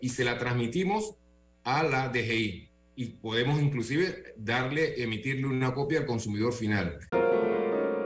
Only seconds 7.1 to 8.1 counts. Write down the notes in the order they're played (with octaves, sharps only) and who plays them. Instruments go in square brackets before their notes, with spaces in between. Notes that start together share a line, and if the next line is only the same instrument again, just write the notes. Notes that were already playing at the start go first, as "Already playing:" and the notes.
[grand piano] F#3 G#3 [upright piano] C4 F4 A#4
[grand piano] G3 A3
A3
G#3 A#3
C#4 D#4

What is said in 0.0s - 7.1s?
y se la transmitimos a la DGI. Y podemos inclusive darle, emitirle una copia al consumidor final.